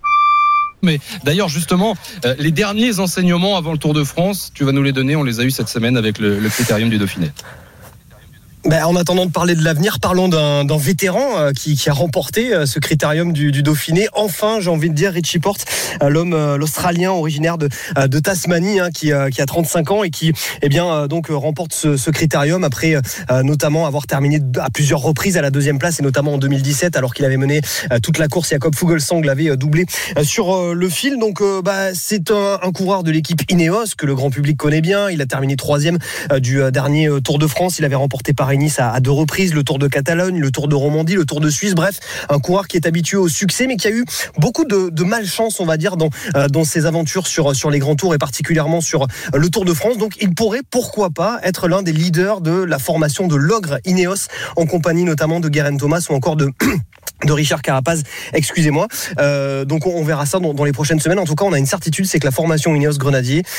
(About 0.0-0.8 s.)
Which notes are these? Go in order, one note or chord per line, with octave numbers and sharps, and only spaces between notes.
D6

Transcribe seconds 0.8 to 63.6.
Mais d'ailleurs, justement, euh, les derniers enseignements avant le Tour de France, tu vas nous les donner. On les a eu cette semaine avec le, le critérium du Dauphiné. Ben, en attendant de parler de l'avenir, parlons d'un vétéran euh, qui, qui a remporté euh, ce critérium du, du Dauphiné. Enfin, j'ai envie de dire, Richie Porte, euh, l'homme, l'Australien originaire de, de Tasmanie, hein, qui, qui a 35 ans et qui, eh bien, donc remporte ce, ce critérium après, euh, notamment avoir terminé à plusieurs reprises à la deuxième place et notamment en 2017, alors qu'il avait mené toute la course. Jacob Fugelsang l'avait doublé sur le fil. Donc, euh, bah, c'est un, un coureur de l'équipe Ineos que le grand public connaît bien. Il a terminé troisième du dernier Tour de France. Il avait remporté Paris-Nice à, deux reprises, le Tour de Catalogne, le Tour de Romandie, le Tour de Suisse. Bref, un coureur qui est habitué au succès, mais qui a eu beaucoup de, de malchance, on va dire, dans, euh, dans ses aventures sur, sur les grands tours et particulièrement sur euh, le Tour de France. Donc, il pourrait, pourquoi pas, être l'un des leaders de la formation de l'ogre Ineos, en compagnie notamment de Guerin Thomas ou encore de de Richard Carapaz, excusez-moi. Euh, donc on verra ça dans, les prochaines semaines. En tout cas, on a une certitude, c'est que la formation Ineos Grenadier,